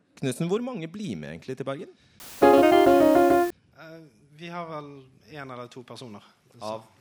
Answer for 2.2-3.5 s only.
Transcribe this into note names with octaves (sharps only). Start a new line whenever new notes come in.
C#4 F4 G#4
C#4
D#4 F4
D#4 F4 G4
C#4 F4
D#4
F4
F4